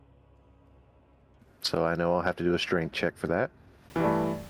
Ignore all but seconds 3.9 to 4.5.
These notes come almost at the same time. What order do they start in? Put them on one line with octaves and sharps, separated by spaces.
E3 G2 A3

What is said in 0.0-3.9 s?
So I know I'll have to do a strength check for that.